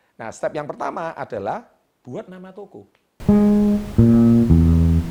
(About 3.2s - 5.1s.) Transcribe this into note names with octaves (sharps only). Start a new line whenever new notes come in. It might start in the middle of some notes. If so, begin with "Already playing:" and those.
G#3
A#2
E2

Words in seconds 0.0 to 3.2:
Nah, step yang pertama adalah buat nama toko.